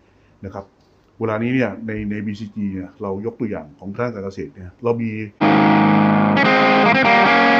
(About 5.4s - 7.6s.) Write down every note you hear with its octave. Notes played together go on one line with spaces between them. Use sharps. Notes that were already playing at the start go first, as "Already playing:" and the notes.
Already playing: G#2 D#3 A#3 C#4
C#4
G#3 C4
A#3
C4
G3 A#3
A#3 C#4